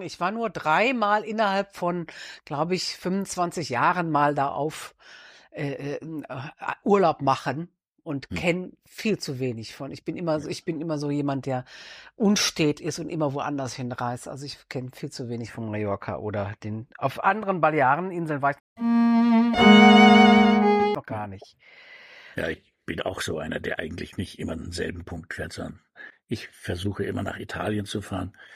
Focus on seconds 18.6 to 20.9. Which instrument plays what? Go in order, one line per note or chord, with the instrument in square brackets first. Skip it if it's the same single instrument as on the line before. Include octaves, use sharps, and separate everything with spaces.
[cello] A#3
[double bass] G#3 A#3 [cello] F#5
[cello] G#4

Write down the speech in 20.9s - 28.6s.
noch gar nicht. Ja, ich bin auch so einer, der eigentlich nicht immer an denselben Punkt fährt, sondern ich versuche immer nach Italien zu fahren.